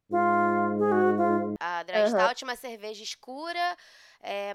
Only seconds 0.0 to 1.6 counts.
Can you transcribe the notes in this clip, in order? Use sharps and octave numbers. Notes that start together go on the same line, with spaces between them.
G#2 F4
G#4
F#4
F4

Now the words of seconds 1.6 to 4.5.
A Dry Stout, uhum. uma cerveja escura, é,